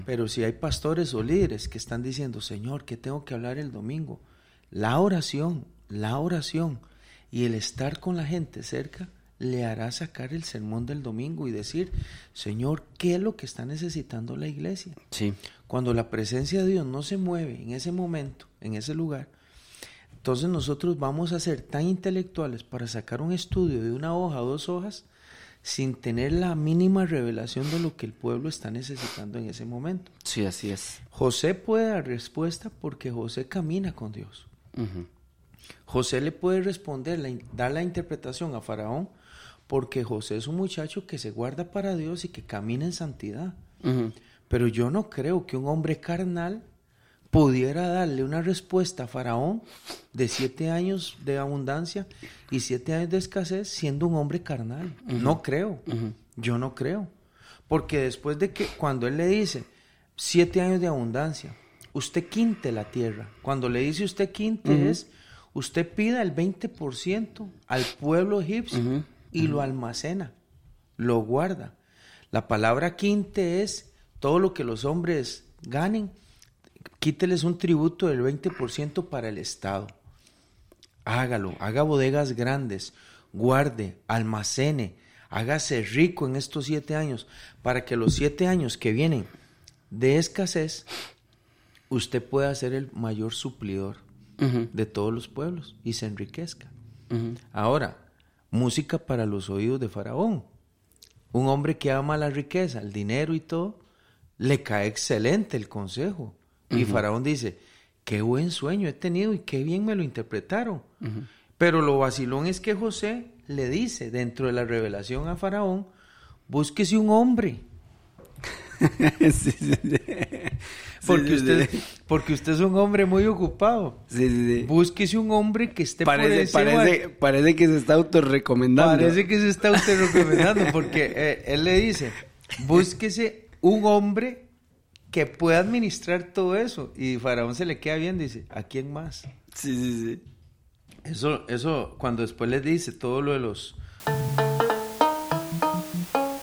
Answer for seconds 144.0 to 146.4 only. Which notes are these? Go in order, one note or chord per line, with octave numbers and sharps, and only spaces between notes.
D3 A3
C#3
C3
C#3
A3
A#3
A3
D#4
D#3 E4
E3
D#4
F3
F3
C#4